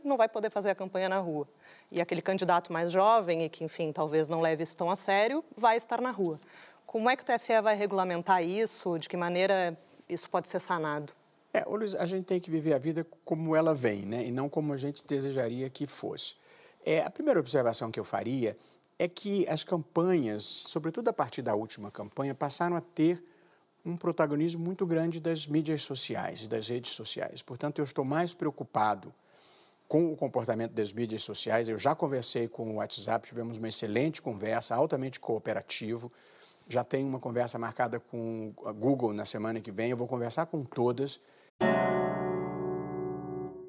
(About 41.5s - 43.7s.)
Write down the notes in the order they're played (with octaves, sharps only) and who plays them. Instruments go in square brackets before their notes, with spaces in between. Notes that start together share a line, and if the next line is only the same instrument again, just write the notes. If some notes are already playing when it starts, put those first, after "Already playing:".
[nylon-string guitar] D2 C3 F#3 G#3 E5